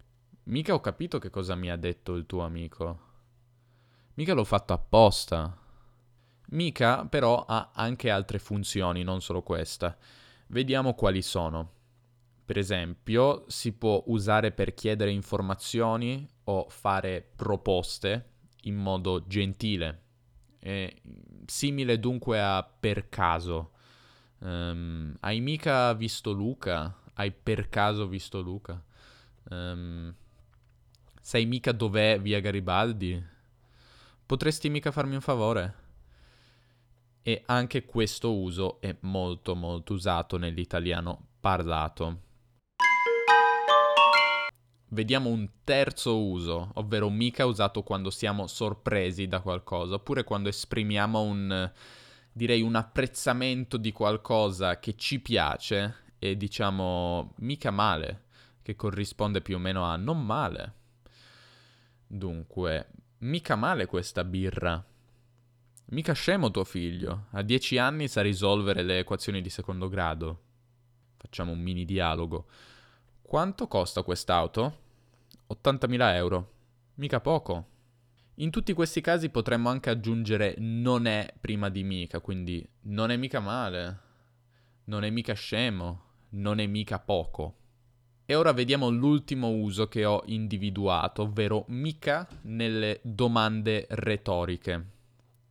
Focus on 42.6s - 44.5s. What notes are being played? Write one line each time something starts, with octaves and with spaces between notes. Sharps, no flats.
B5 G#6 C7
A#4
G#5 B5 D#6 G6 A#6
D5 C6 D6
A#5 C#6 E7
F6 C7 D7 F#7